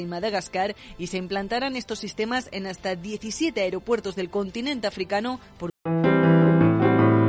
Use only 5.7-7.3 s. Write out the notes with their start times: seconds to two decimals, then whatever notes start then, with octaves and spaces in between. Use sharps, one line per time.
5.85 E3
6.04 G3 C4
6.23 E3
6.42 G3 C4
6.61 A2
6.80 G3 C4 F#4
6.99 A2